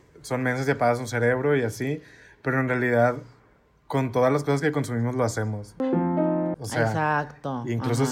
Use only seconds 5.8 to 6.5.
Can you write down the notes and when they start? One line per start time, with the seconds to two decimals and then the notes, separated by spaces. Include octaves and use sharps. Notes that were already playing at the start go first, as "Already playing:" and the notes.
Already playing: C4
5.93 F3
6.17 D#4